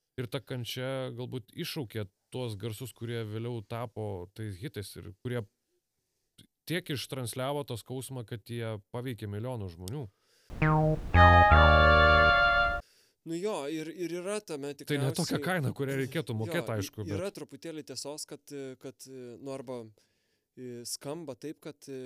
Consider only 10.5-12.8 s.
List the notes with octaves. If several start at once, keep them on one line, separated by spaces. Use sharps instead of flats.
D#3
F2 D#5 G#5
D#2 C#5 D5 F5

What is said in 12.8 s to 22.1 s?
Nu jo, ir, ir yra tame Tai tikrai. ne tokia kaina, kurią reikėtų mokėti, aišku, bet Yra truputėlį tiesos, kad, kad nu arba e, skamba taip, kad,